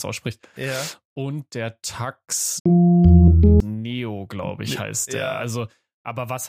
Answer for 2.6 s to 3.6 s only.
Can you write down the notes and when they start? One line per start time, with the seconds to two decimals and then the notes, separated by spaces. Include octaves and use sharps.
2.65 F3
3.04 E2
3.43 G#3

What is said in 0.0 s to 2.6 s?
ausspricht. Ja. Und der Tax